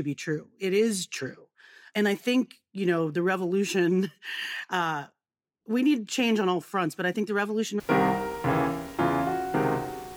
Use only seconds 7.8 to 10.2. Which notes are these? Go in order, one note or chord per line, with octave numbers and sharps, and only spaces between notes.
C2 C3 D#3 A#4
D#2 C#3 E3
E2 C#3 E3 F4
F#4
C#2 C3 D#3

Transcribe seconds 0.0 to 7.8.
be true. It is true. And I think, you know, the revolution, uh, we need change on all fronts, but I think the revolution